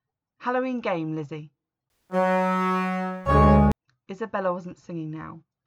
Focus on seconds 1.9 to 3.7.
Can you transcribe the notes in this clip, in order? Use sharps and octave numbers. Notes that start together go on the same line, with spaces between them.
F#3
D2 G#3 C#5